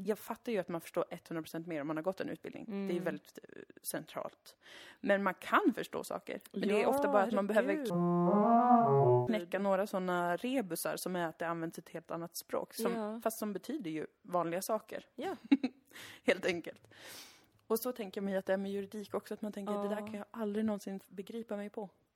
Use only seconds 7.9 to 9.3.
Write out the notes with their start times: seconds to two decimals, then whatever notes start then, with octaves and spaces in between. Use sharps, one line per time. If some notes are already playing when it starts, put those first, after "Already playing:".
Already playing: F3
8.31 G#3
8.44 A#3
8.57 B3
8.70 A#3
8.83 C#3
9.01 B2